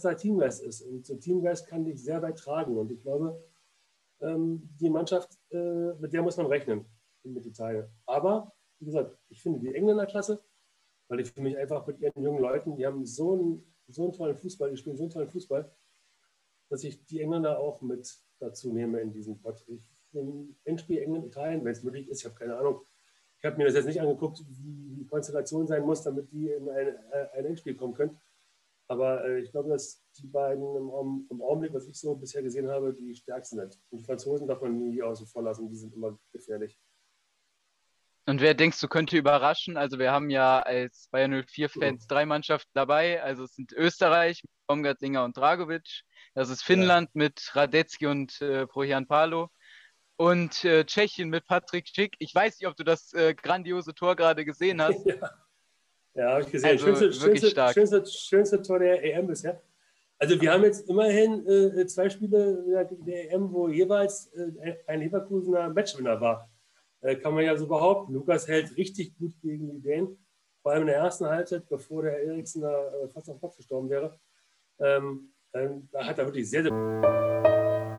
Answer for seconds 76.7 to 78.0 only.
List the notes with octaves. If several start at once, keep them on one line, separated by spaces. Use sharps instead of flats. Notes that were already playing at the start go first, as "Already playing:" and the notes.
Already playing: A2
D5
D#5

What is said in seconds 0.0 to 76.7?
da Teamgeist ist. Und so Teamgeist kann dich sehr weit tragen. Und ich glaube, ähm, die Mannschaft, äh, mit der muss man rechnen, mit Italien. Aber, wie gesagt, ich finde die Engländer klasse weil ich für mich einfach mit ihren jungen Leuten, die haben so einen, so einen tollen Fußball, die spielen so einen tollen Fußball, dass ich die Engländer auch mit dazu nehme in diesem Pott. Ich ein Endspiel England, Italien, wenn es möglich ist, ich habe keine Ahnung. Ich habe mir das jetzt nicht angeguckt, wie die Konstellation sein muss, damit die in ein, äh, ein Endspiel kommen können. Aber äh, ich glaube, dass die beiden im, im, Augenblick, was ich so bisher gesehen habe, die stärksten sind. Und die Franzosen darf man nie außen vor lassen, die sind immer gefährlich. Und wer denkst du, könnte überraschen? Also wir haben ja als Bayern 04-Fans drei Mannschaften dabei. Also es sind Österreich mit Baumgartlinger und Dragovic. Das ist Finnland ja. mit Radetzky und äh, Projan Palo. Und äh, Tschechien mit Patrick Schick. Ich weiß nicht, ob du das äh, grandiose Tor gerade gesehen hast. ja, ja habe ich gesehen. Also schönste, wirklich schönste, stark. Schönste, schönste Tor der EM bisher. Also wir haben jetzt immerhin äh, zwei Spiele der EM, wo jeweils äh, ein Leverkusener Matchwinner war. Äh, kann man ja so behaupten. Lukas hält richtig gut gegen die Dänen, vor allem in der ersten Halbzeit, bevor der Eriksen da äh, fast auf den Kopf gestorben wäre. Ähm, da hat er wirklich sehr, sehr